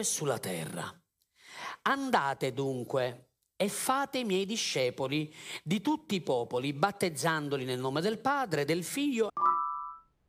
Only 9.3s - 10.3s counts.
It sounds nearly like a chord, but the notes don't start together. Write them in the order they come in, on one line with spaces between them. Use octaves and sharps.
D6 B5 E6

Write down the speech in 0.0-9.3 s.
sulla terra. Andate dunque e fate i miei discepoli di tutti i popoli, battezzandoli nel nome del Padre, del Figlio